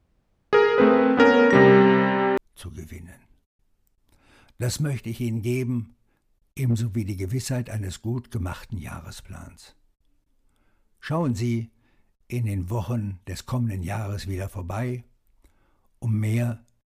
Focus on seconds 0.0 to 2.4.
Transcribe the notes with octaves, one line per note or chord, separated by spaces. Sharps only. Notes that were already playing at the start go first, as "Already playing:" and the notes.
G#4 A#4
A3 C4 B4
B3 C#4 A#4
C3 G3 A#6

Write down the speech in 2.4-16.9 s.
zu gewinnen. Das möchte ich Ihnen geben, ebenso wie die Gewissheit eines gut gemachten Jahresplans. Schauen Sie in den Wochen des kommenden Jahres wieder vorbei, um mehr